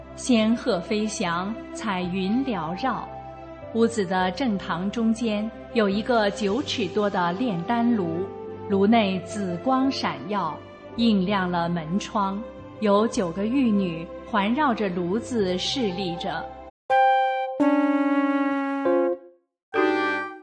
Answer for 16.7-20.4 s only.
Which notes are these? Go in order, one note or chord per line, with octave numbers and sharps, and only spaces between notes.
C5 G5
C#4 D4
F4 C5
G#2 D4 D#4 F#4 G4 A4 G5